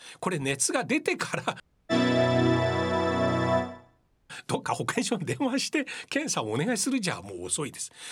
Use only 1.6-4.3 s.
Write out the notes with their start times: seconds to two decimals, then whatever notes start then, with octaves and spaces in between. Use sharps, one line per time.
1.89 F#2 B2 E4 E5 A6